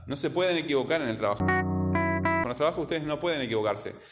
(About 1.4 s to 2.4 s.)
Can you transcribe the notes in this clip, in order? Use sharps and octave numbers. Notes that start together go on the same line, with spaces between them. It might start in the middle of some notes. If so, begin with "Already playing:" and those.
Already playing: F#2 D#3 F#3
F#4
E4
E4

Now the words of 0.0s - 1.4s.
No se pueden equivocar en el trabajo.